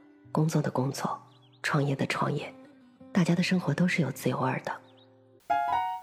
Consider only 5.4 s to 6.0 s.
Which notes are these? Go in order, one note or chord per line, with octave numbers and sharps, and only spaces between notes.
F5 G#5
B5
F#5 A#5